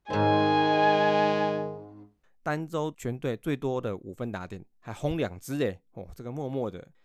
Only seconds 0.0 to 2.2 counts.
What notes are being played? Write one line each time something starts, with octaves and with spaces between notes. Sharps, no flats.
G#2 D#3 G#3 C4 G#5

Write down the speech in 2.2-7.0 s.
单周全队最多的五分打点，还轰两支诶，哦，这个默默的。